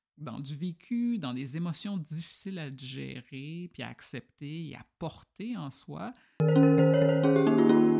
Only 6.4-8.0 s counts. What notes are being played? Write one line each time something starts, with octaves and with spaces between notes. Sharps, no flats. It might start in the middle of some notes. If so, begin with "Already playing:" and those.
Already playing: D#3 A#4
C5
C#4
A#4
D#3 C5
C#5
D#3
C5
C#4 G#4
G4
A#3 D#4
F4
C#4 F4